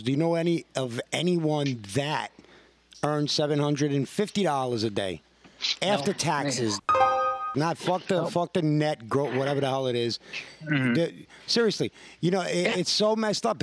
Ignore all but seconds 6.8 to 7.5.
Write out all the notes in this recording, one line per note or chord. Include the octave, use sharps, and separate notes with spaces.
D#6
C5
G5